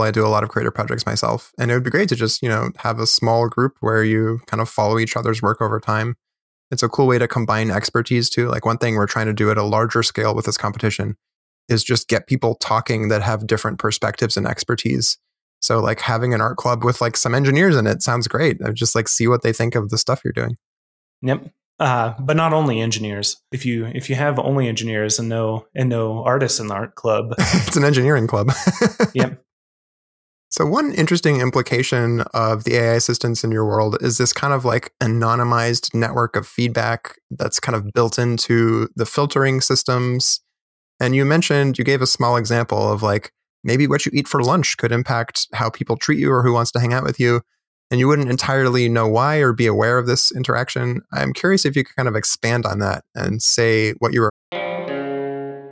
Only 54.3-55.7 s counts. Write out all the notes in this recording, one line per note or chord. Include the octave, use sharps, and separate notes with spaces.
F3 G3
C#3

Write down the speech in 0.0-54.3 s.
I do a lot of creative projects myself. And it would be great to just, you know, have a small group where you kind of follow each other's work over time. It's a cool way to combine expertise too. Like one thing we're trying to do at a larger scale with this competition is just get people talking that have different perspectives and expertise. So like having an art club with like some engineers in it sounds great. I just like see what they think of the stuff you're doing. Yep. Uh, but not only engineers. If you if you have only engineers and no and no artists in the art club, it's an engineering club. yep. So one interesting implication of the AI assistants in your world is this kind of like anonymized network of feedback that's kind of built into the filtering systems. And you mentioned you gave a small example of like maybe what you eat for lunch could impact how people treat you or who wants to hang out with you. And you wouldn't entirely know why or be aware of this interaction. I'm curious if you could kind of expand on that and say what you were